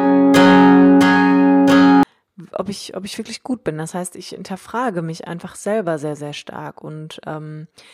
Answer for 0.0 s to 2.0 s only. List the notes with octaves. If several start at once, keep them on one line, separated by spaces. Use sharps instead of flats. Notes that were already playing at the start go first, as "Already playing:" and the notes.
Already playing: F#3 C#4 G#4
F#3 C#4 G#4
F#3 C#4 G#4
F#3 C#4 G#4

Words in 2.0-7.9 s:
ob ich, ob ich wirklich gut bin. Das heißt, ich hinterfrage mich einfach selber sehr, sehr stark und ähm,